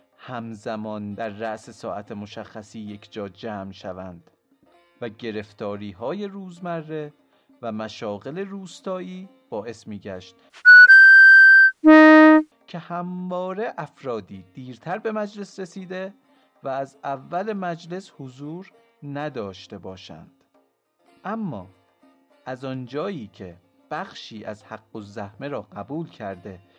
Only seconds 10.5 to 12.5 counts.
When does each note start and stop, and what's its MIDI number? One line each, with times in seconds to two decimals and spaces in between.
10.66 10.85 90
10.88 11.66 91
11.84 12.36 63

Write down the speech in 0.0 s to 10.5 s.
همزمان در رأس ساعت مشخصی یک جا جمع شوند و گرفتاری های روزمره و مشاغل روستایی باعث می گشت